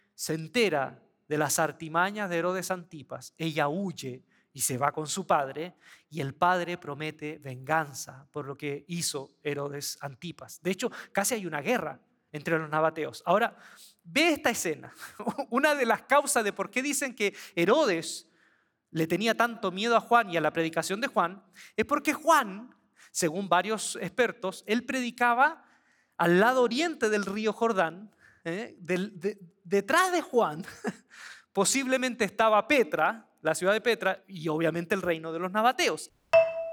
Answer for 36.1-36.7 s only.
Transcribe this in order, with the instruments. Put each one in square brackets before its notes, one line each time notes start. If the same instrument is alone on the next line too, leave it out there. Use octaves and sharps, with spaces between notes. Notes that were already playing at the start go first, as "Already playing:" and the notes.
[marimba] E5